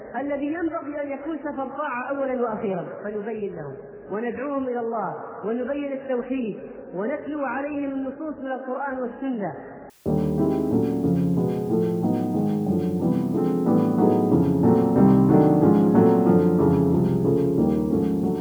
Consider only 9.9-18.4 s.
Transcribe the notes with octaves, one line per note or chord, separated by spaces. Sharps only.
D#2 D3 G3
D#3 G#3 C4 E4 G4
A#2 F#3 A3 C#4
F2 C#3 F3
B2 G#3 B3
A2 F3 A3
A2 F#3 B3 D#4
G#2 D#3 G#3
F#2 D3 F3
C3 E3 G3 B3
D3 F3 G#3 C4
A2 E3 G3 B3 D4
A2 F#3 B3 D#4 G#4
F2 C#3 E3
A#2 F#3 A3 C4
C2 C3 D#3 G3 C4
D#3 F#3 A3 D4
G#2 F3 G#3 C#4 F4
A#2 F#3 A3 C4
F#2 D3 F3
F2 C#3 E3 G#3
C2 C3 F3 G#3
C#3 F3 A3
D#2 D#3 G3 A#3
G#2 F3 A3 C#4
D3 F#3 A3